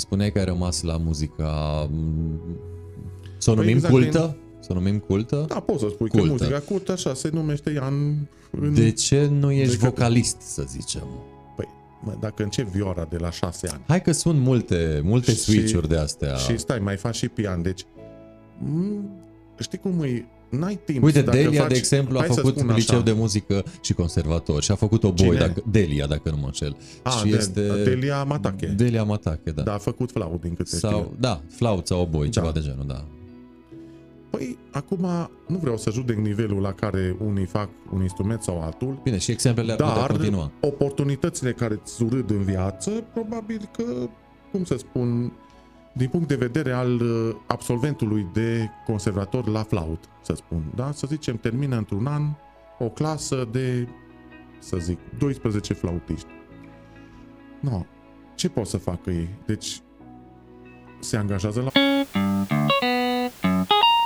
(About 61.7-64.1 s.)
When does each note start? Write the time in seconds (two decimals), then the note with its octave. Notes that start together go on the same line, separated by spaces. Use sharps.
61.76 C#4
62.15 G2
62.51 D2
62.70 C#5
62.82 B3
63.44 F#2
63.71 G#4
63.83 A#5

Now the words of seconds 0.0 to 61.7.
spuneai că ai rămas la muzica... Să o păi numim exact cultă? Din... Să o numim cultă? Da, poți să spui cultă. că muzica cultă așa se numește ea în... în... De ce nu ești vocalist, să zicem? Păi, mă, dacă încep vioara de la șase ani... Hai că sunt multe, multe switch-uri de astea. Și stai, mai faci și pian, deci... Știi cum e? N-ai timp. Uite, dacă Delia, faci... de exemplu, a făcut liceu așa. de muzică și conservator și a făcut o boi, dacă, Delia, dacă nu mă înșel. A, și de, este... Delia Matache. Delia Matache, da. Da, a făcut flaut, din câte sau, știu. Da, flaut sau oboi, da. ceva de genul, da. Păi, acum nu vreau să judec nivelul la care unii fac un instrument sau altul. Bine, și exemplele ar dar putea continua. oportunitățile care îți urâd în viață, probabil că, cum să spun, din punct de vedere al uh, absolventului de conservator la flaut, să spun, da? Să zicem, termină într-un an o clasă de, să zic, 12 flautiști. No, ce pot să facă ei? Deci, se angajează la